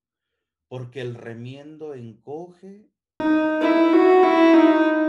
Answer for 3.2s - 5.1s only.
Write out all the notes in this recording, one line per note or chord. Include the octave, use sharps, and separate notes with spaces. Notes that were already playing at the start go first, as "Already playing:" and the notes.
Already playing: D#4
E4
F#4
E4
D#4